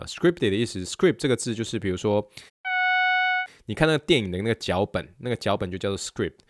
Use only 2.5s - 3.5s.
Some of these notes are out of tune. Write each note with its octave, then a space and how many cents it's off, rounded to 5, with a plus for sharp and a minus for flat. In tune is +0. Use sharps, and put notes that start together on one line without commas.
F#5 -5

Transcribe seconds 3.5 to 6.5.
你看那个电影的那个脚本，那个脚本就叫做 script，